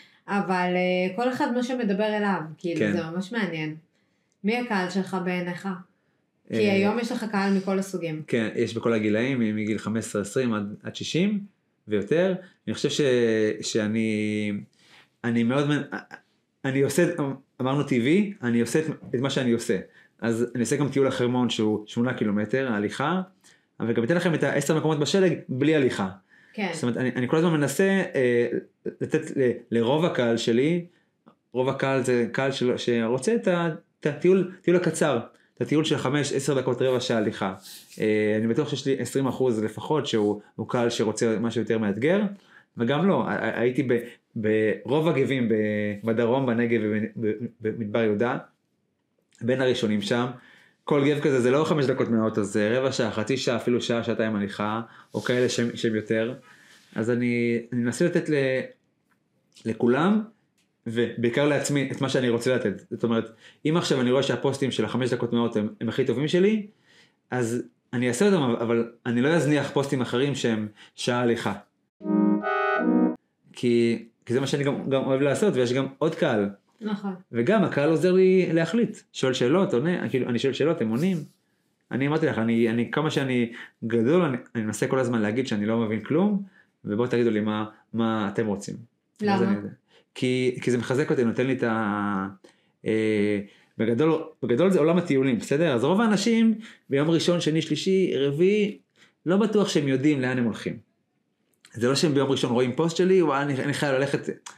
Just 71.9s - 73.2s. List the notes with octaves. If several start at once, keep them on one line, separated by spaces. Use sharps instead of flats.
F#3 G#3 D#4
G4 G#4 D#5 E5 F#5
F#3 A#3 B3 D#4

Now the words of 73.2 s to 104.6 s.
כי, כי זה מה שאני גם, גם אוהב לעשות, ויש גם עוד קהל. נכון. וגם הקהל עוזר לי להחליט, שואל שאלות, עונה, כאילו אני שואל שאלות, הם עונים. אני אמרתי לך, אני, אני כמה שאני גדול, אני, אני מנסה כל הזמן להגיד שאני לא מבין כלום, ובואו תגידו לי מה, מה אתם רוצים. למה? אני. כי, כי זה מחזק אותי, נותן לי את ה... אה, בגדול, בגדול זה עולם הטיולים, בסדר? אז רוב האנשים ביום ראשון, שני, שלישי, רביעי, לא בטוח שהם יודעים לאן הם הולכים. זה לא שהם ביום ראשון רואים פוסט שלי, וואי, אני, אני חייב ללכת,